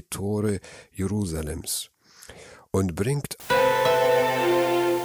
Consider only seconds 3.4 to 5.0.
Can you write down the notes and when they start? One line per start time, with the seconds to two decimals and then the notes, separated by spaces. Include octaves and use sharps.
3.50 C3 C4 A4 B4 C5
3.85 B4 E5
4.36 F4 C5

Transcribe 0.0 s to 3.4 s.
Tore Jerusalems. Und bringt